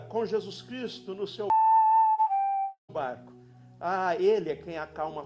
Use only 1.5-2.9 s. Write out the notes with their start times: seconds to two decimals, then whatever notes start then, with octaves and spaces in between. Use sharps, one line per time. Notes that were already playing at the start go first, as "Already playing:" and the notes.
Already playing: A5
2.18 A5
2.29 G5